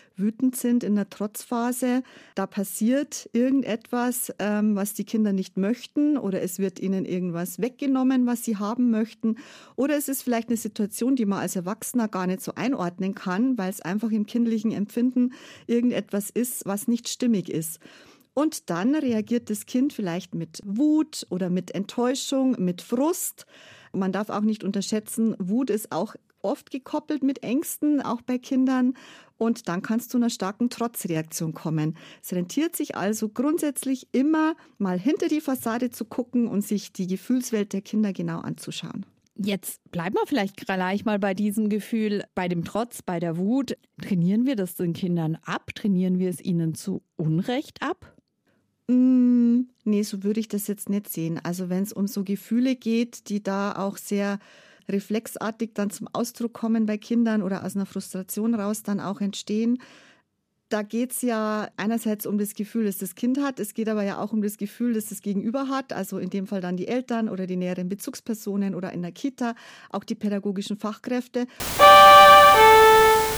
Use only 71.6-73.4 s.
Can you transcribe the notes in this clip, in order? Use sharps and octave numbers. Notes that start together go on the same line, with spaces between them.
D5 G5
A4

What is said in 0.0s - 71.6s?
wütend sind in der Trotzphase, da passiert irgendetwas, ähm, was die Kinder nicht möchten oder es wird ihnen irgendwas weggenommen, was sie haben möchten oder es ist vielleicht eine Situation, die man als Erwachsener gar nicht so einordnen kann, weil es einfach im kindlichen Empfinden irgendetwas ist, was nicht stimmig ist. Und dann reagiert das Kind vielleicht mit Wut oder mit Enttäuschung, mit Frust. Man darf auch nicht unterschätzen, Wut ist auch oft gekoppelt mit Ängsten, auch bei Kindern. Und dann kann es zu einer starken Trotzreaktion kommen. Es rentiert sich also grundsätzlich immer mal hinter die Fassade zu gucken und sich die Gefühlswelt der Kinder genau anzuschauen. Jetzt bleiben wir vielleicht gleich mal bei diesem Gefühl, bei dem Trotz, bei der Wut. Trainieren wir das den Kindern ab? Trainieren wir es ihnen zu Unrecht ab? Mm, nee, so würde ich das jetzt nicht sehen. Also wenn es um so Gefühle geht, die da auch sehr reflexartig dann zum Ausdruck kommen bei Kindern oder aus einer Frustration raus dann auch entstehen, da geht's ja einerseits um das Gefühl, das das Kind hat, es geht aber ja auch um das Gefühl, das das Gegenüber hat, also in dem Fall dann die Eltern oder die näheren Bezugspersonen oder in der Kita, auch die pädagogischen Fachkräfte.